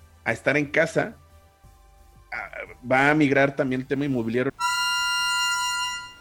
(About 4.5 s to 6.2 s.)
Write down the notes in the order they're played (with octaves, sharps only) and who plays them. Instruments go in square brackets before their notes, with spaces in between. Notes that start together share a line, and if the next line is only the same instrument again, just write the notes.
[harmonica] B5 F6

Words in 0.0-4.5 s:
a estar en casa, va a migrar también el tema inmobiliario